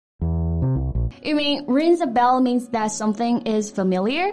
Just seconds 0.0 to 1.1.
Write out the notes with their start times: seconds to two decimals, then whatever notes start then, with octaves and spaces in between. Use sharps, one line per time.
0.21 E2
0.62 C3
0.76 C2
0.95 A#1